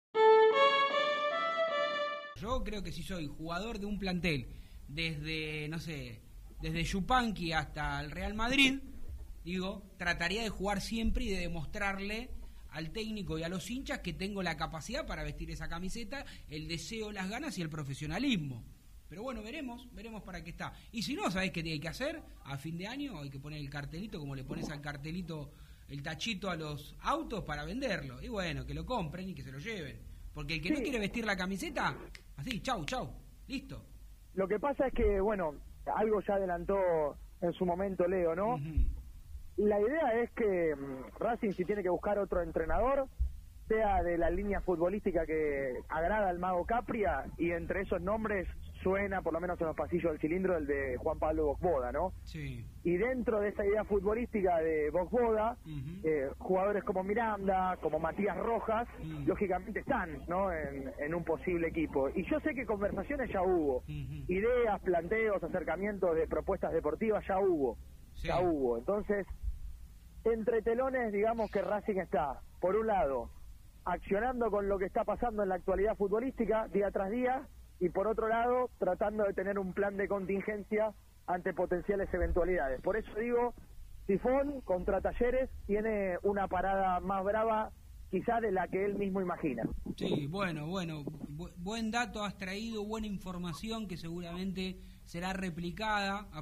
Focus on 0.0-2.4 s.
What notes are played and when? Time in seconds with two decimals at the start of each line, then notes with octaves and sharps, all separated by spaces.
0.16 A4
0.54 C#5
0.93 D5
1.32 E5
1.71 D5